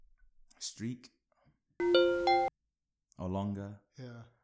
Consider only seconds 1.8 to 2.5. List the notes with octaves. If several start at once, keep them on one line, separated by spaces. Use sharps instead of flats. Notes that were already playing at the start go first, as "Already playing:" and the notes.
Already playing: F4
C5
G5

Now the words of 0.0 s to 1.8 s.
Streak,